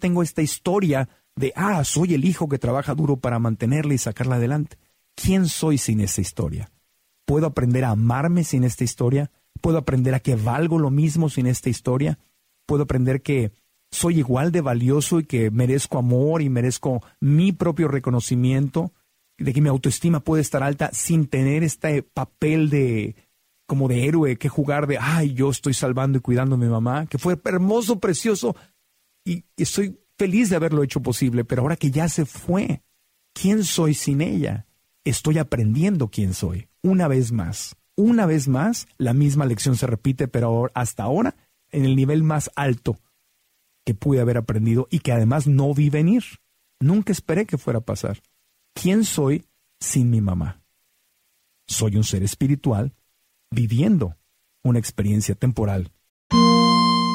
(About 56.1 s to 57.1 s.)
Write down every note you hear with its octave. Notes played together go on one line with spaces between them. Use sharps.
F3 A#3 C6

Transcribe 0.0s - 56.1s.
tengo esta historia de, ah, soy el hijo que trabaja duro para mantenerla y sacarla adelante. ¿Quién soy sin esta historia? ¿Puedo aprender a amarme sin esta historia? ¿Puedo aprender a que valgo lo mismo sin esta historia? ¿Puedo aprender que soy igual de valioso y que merezco amor y merezco mi propio reconocimiento? De que mi autoestima puede estar alta sin tener este papel de como de héroe que jugar de, ay, yo estoy salvando y cuidando a mi mamá, que fue hermoso, precioso, y estoy feliz de haberlo hecho posible, pero ahora que ya se fue, ¿quién soy sin ella? Estoy aprendiendo quién soy, una vez más. Una vez más, la misma lección se repite, pero hasta ahora en el nivel más alto que pude haber aprendido y que además no vi venir. Nunca esperé que fuera a pasar. ¿Quién soy sin mi mamá? Soy un ser espiritual viviendo una experiencia temporal